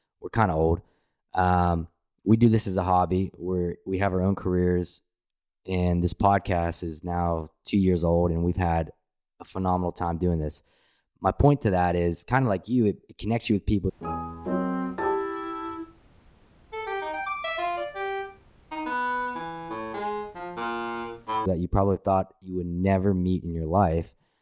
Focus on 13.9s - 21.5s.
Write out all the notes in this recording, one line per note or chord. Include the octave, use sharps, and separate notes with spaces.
E2 G#5 D#6
F#3 C4 A#4 D#5
E4 G4 A5 A6
A4
G4
D#4
G5
D6
E5
F4
D5
G4
D#4
B3
E3
A2
G#3
F3
A#2
A2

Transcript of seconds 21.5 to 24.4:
that you probably thought you would never meet in your life